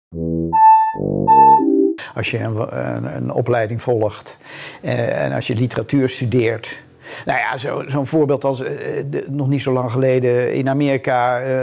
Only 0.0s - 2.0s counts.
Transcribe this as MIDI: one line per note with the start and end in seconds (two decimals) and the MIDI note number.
0.14 0.47 40
0.54 0.88 81
0.96 1.24 31
1.28 1.54 37
1.28 1.54 70
1.28 1.54 81
1.59 1.87 61
1.59 1.87 63
1.59 1.87 64
1.59 1.87 67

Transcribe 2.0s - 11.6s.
Als je een, een, een opleiding volgt uh, en als je literatuur studeert. Nou ja, zo'n zo voorbeeld als uh, de, nog niet zo lang geleden in Amerika...